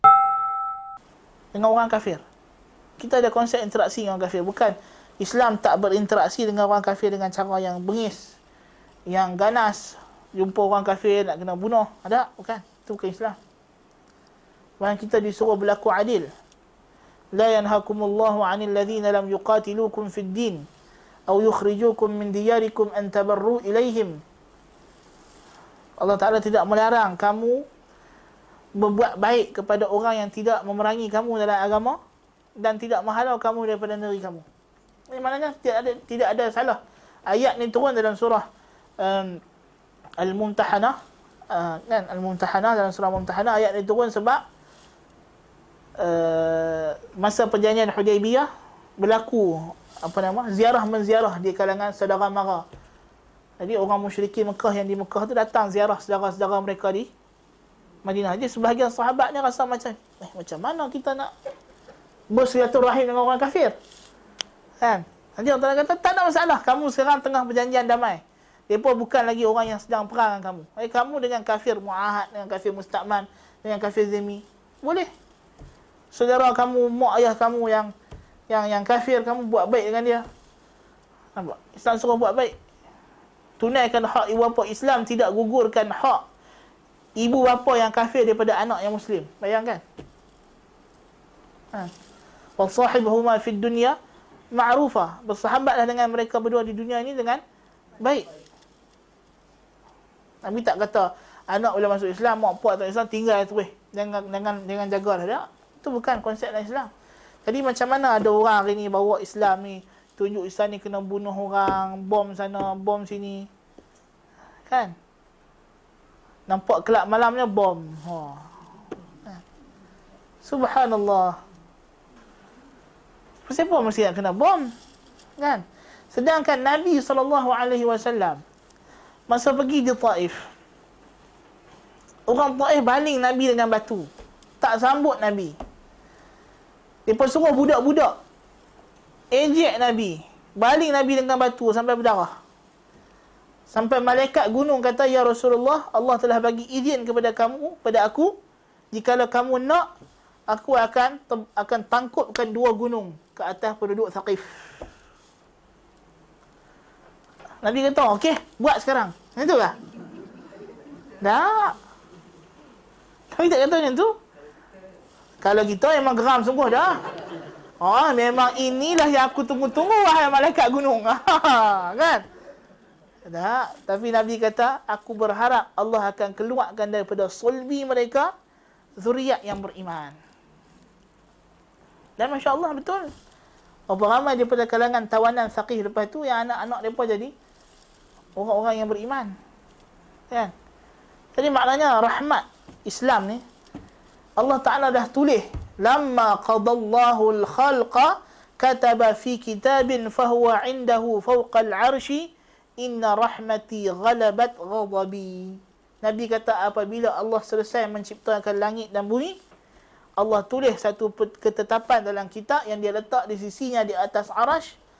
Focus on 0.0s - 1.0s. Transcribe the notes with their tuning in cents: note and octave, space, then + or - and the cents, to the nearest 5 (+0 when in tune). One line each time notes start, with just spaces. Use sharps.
G5 +0 E6 +0